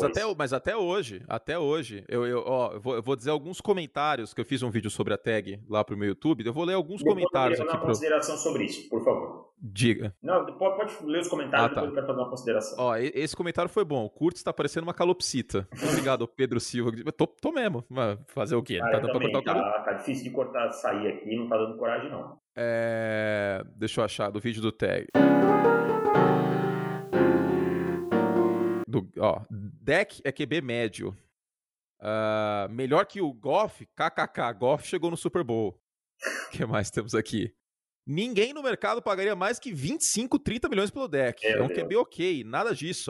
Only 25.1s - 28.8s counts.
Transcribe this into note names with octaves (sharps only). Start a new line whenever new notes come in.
C#3 F3 G#3 B3 C#4 D4
G4
G#4
A#4
A4
G#4
C3 D#3 F#3 A4
G4
G4
G4
F2 C#3 F3 G#3 C4 F#4
E4
F4
F#4
F#4
F4
A2 F#3 A#3 D4 E4
F4
F4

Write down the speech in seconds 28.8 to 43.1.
Do, ó, deck é QB médio. Uh, melhor que o Goff, KKK. Goff chegou no Super Bowl. O que mais temos aqui? Ninguém no mercado pagaria mais que 25, 30 milhões pelo deck. É, é um QB ok, nada disso.